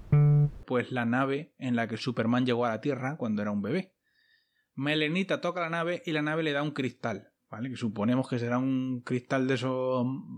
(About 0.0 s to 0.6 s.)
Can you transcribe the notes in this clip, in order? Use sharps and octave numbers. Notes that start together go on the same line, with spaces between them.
D3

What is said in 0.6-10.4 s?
Pues la nave en la que Superman llegó a la Tierra cuando era un bebé. Melenita toca la nave y la nave le da un cristal. ¿vale? Que suponemos que será un cristal de esos